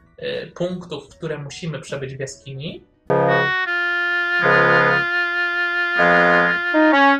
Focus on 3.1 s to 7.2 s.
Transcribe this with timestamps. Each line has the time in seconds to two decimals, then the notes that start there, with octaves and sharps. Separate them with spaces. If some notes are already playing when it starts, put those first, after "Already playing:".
Already playing: C#2 C#3 F3
3.26 F#4
3.65 F4
4.42 C#2 C#3 F3 G#3 B3
5.96 F2 F3 G#3 B3
6.73 D#4
6.92 C#4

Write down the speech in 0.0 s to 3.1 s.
yy, punktów, które musimy przebyć w jaskini,